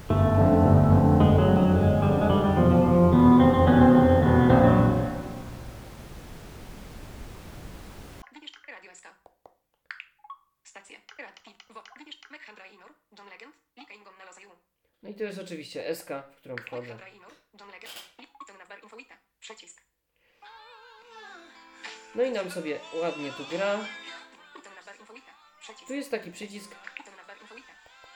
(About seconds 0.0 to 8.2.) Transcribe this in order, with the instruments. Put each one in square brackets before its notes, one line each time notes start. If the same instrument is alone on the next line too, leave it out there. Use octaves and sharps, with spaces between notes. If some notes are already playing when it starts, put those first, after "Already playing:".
[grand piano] G1 [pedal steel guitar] A3
[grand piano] F2 D3
G1
F2 D3
[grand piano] G1 [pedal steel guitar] G#3
[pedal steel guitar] F#3
[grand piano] F2 D3
[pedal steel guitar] F#3
[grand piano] G1 [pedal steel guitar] G#3
[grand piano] F2 D3 [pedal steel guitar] G3
[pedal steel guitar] G#3
[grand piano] F1 [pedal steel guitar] G3
[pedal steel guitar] G3
[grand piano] E2 B2 [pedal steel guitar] F3
[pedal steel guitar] F3
[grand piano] F1 [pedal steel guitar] F3
[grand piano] E2 B2 [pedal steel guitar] B3
[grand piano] F1 [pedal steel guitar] C4
[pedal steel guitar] C4
[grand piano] E2 B2 [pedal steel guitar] B3 C#4
[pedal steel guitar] C4
[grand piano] F1 [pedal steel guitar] C4
[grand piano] E2 B2 [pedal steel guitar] B3
[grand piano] A#1 [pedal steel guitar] C4
[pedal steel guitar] F#3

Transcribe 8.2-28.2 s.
Wybierz. Radio SK. Stacje. Radio. TV. Wo. Wybierz. Mekhandra Inur. John Legend. Lika Ingon na Lozaju. No i to jest oczywiście SK, w którą wchodzę. Mekhandra Inur. John Legend. Liton na bar Infoita. Przycisk. No i nam sobie ładnie tu gra. Tu jest taki przycisk,